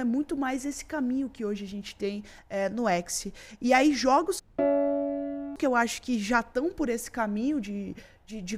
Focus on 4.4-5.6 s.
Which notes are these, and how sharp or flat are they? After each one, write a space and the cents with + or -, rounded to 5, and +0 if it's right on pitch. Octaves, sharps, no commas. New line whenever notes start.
C#4 +40 E5 +15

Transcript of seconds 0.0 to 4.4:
muito mais esse caminho que hoje a gente tem é, no X. E aí jogos